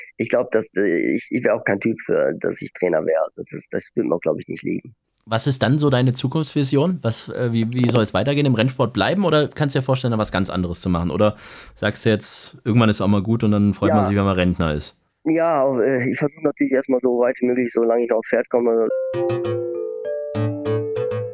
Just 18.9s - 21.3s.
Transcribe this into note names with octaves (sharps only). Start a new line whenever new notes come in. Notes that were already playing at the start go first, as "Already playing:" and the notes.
Already playing: C5
C3 F4
B2
A2 B4
A4
D5
A2 D4
A2 A4
B2 B4
A2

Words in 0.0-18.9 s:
ich glaube, dass äh, ich, ich wäre auch kein Typ für, dass ich Trainer wäre. Das ist, das würde mir, glaube ich, nicht liegen. Was ist dann so deine Zukunftsvision? Was, äh, wie, wie soll es weitergehen? Im Rennsport bleiben oder kannst du dir vorstellen, da was ganz anderes zu machen? Oder sagst du jetzt, irgendwann ist es auch mal gut und dann freut ja. man sich, wenn man Rentner ist? Ja, äh, ich versuche natürlich erstmal so weit wie möglich, solange ich aufs Pferd komme,